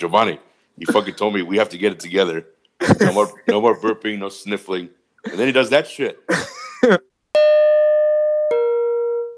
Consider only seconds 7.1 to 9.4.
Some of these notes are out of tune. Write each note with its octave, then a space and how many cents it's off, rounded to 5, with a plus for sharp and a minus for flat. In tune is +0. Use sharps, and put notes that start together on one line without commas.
D#5 -45
A#4 +20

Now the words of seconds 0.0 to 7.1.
Giovanni, you fucking told me we have to get it together. No more, no more burping, no sniffling, and then he does that shit.